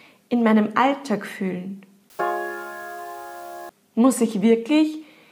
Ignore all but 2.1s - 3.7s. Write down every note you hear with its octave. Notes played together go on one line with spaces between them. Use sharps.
G#3 F4 C#5